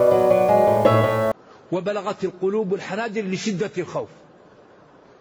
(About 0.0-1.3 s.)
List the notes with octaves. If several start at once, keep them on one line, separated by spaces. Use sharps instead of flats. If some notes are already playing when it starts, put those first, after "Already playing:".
Already playing: B2 B4 D5
F#3
F#3
G#3
A2
A2 C#5 E5
A2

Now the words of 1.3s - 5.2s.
وبلغت القلوب الحناجر لشدة الخوف.